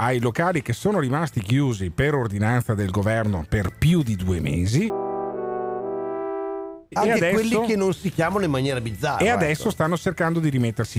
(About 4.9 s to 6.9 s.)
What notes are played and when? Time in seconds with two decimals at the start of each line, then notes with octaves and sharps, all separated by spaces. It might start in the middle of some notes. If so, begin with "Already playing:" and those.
Already playing: B2 G3 E4 G4
5.33 F#4 A4
5.80 E4 G4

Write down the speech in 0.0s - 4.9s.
ai locali che sono rimasti chiusi per ordinanza del governo per più di due mesi.